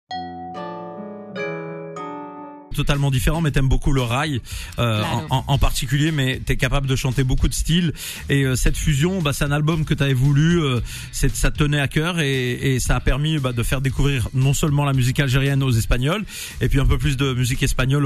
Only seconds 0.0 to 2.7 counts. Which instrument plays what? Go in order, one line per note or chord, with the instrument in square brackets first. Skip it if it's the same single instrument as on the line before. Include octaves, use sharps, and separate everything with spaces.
[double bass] F2 [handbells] F#5
[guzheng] A2 D4 A5 [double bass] F3
[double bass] G#3
[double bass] E3 [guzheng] G#3 G#4 D5 [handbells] C#5 G#6 D7
[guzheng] F#3 [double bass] D4 [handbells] D#6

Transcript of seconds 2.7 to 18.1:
totalement différents, mais t'aimes beaucoup le rail euh, en, particulier, mais t'es capable de chanter beaucoup de styles. Et euh, cette fusion, bah, c'est un album que t'avais voulu, euh, ça te tenait à cœur et, et ça a permis bah, de faire découvrir non seulement la musique algérienne aux Espagnols, et puis un peu plus de musique espagnole